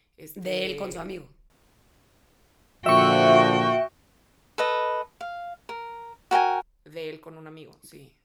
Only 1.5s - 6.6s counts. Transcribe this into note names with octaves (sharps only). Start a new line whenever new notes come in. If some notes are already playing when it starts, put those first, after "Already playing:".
A#2 D3 F3 F#4 E5 G5 C#6
A4 B4 D#5
F5
A#4
F#4 A#4 G5 G#5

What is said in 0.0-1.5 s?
Este, De él con su amigo.